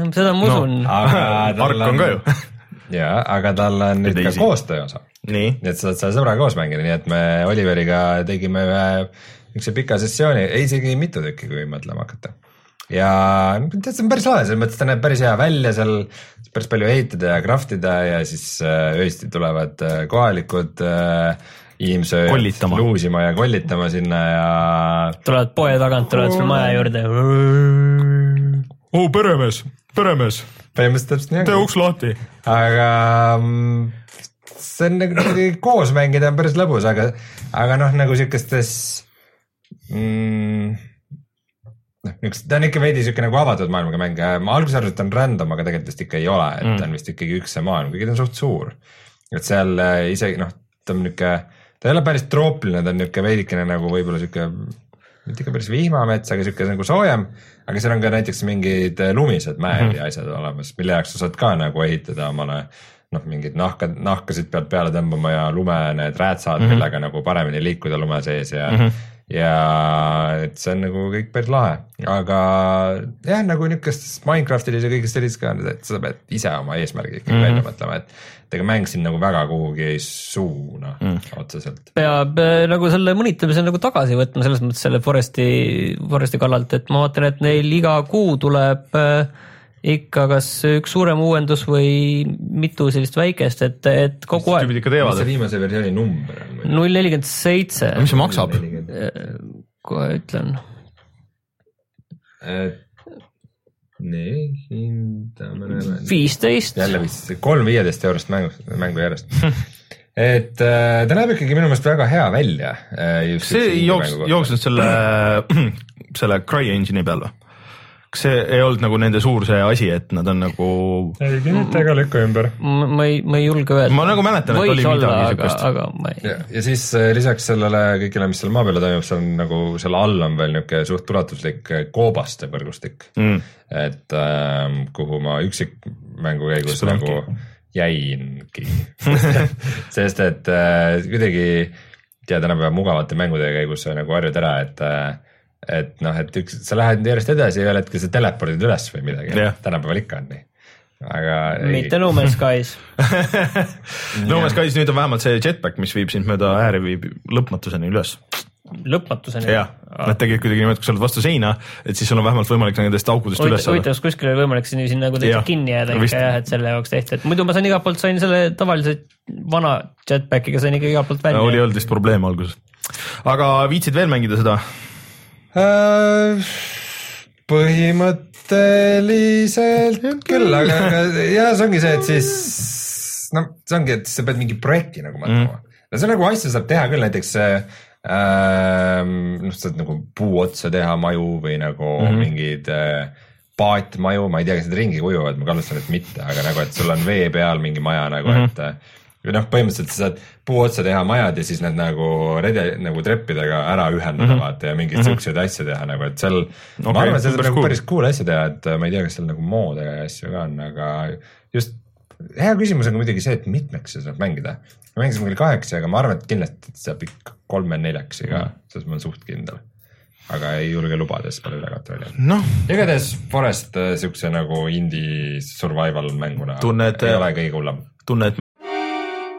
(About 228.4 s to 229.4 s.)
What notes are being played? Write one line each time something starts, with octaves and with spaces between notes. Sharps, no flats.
D#4 F#4 G4 F5 F#5 D6